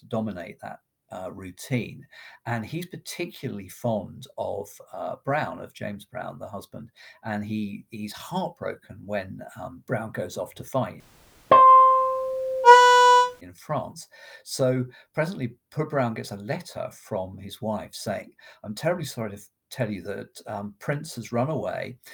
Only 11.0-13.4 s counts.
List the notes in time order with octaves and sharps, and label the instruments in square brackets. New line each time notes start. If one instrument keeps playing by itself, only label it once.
[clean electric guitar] C5
[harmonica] B4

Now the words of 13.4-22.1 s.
in France. So presently, Brown gets a letter from his wife saying, I'm terribly sorry to tell you that um, Prince has run away